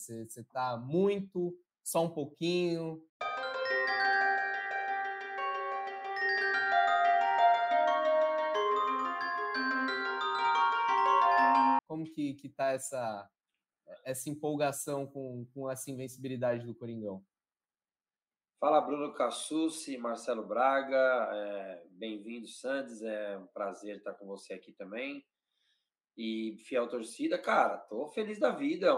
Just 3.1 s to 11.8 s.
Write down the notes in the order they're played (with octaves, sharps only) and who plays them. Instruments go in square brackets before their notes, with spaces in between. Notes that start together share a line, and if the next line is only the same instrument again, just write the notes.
[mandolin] G5 [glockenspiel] D#6
[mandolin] C5
[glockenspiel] F6
[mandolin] C5
[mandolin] G4 [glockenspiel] A#6
[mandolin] G4 [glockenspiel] G#6
[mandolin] G4 [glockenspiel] G6
[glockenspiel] G#6
[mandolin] G5
G5
G4
G5
G4
G4
G4
C#5
G4
G5
G4
G4
[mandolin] G4 [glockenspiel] A#6
[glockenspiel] G#6
[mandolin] G4 [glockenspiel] G6
[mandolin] G4 [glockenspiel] F6
[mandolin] F5
[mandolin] F5 [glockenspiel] D#6
[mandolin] G4
A#4
F5
F5
D#4
[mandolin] D#4 [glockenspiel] C#6
[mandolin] D#4
D#4
D#4
[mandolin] G#4 [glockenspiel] C6
[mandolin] C4
[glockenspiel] D#6
[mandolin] C4
[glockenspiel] D#6
[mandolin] F4
[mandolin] F4 [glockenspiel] G#6
[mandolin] G#4
[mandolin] C4 [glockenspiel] G6
[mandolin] C4
[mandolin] G4 [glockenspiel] F6
[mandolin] A#4
[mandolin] G4 [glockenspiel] D#6
[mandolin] A#4 [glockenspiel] F6
[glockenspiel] D#6
[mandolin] A#4 [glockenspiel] C#6
[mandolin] A#4
[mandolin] G4 [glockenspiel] C6
[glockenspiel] A#5
[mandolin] C#5 [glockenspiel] C6
[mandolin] F4
[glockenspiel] G#5
[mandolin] C4 [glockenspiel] A#5
[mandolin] C4 [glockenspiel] G#5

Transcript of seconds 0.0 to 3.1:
Você está muito, só um pouquinho?